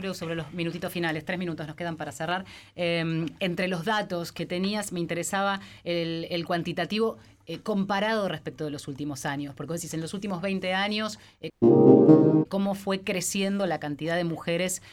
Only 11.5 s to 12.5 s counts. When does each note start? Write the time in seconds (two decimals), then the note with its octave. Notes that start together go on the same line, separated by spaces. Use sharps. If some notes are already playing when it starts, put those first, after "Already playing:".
11.62 A#2 C#3 G#3 D#4 G4 A#4
11.86 C3
12.08 D#3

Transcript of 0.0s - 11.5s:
creo sobre los minutitos finales, tres minutos nos quedan para cerrar, eh, entre los datos que tenías me interesaba el, el cuantitativo eh, comparado respecto de los últimos años, porque decís, en los últimos 20 años, eh,